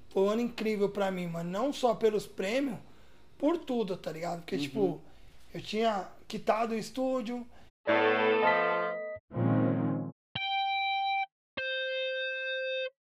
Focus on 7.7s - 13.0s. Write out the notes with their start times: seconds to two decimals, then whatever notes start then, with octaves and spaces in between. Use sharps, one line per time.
7.87 A2 A3 B3 A4 D5
8.43 F3 D#5 A5 B6
9.33 A#2 D#3 F3 G#3 C4 C#4
10.36 G5
11.58 C5